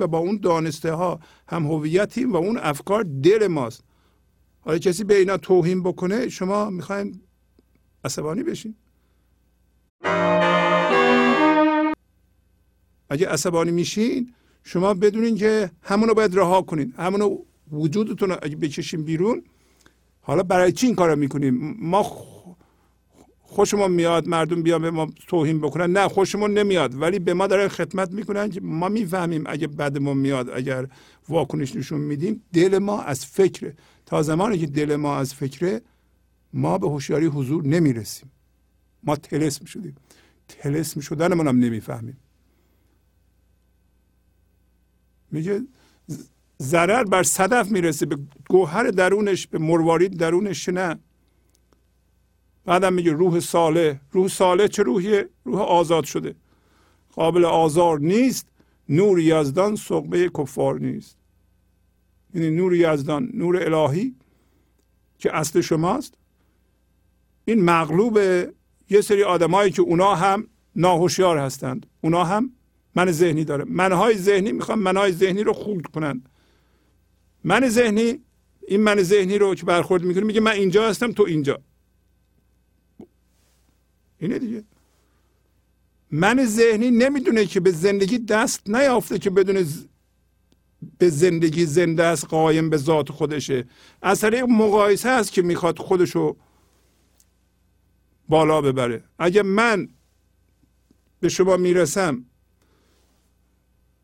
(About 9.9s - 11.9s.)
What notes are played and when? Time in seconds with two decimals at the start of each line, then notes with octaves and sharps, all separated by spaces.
10.04 G2 F3 D#5
10.41 D4 A#4 C5
10.91 E3 B3 G4 C#5
11.36 D#4